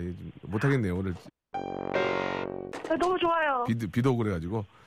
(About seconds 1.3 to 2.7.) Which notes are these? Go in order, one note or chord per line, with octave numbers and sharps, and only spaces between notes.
F#1 G5
F#4 G4 A#4 C5 C#5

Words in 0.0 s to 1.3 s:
예, 좀 못하겠네요. 오늘